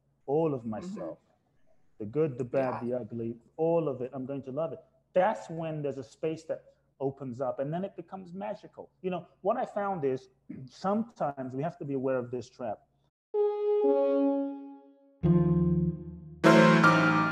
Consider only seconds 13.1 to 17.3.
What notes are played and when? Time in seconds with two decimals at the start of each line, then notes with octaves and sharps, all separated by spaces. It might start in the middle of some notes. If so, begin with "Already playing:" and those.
13.35 G#4
13.84 C#4
15.23 D#2 D#3 F3
16.44 E3 F#3 A3 E4 C5 F6
16.83 A1 D#4 D6 F6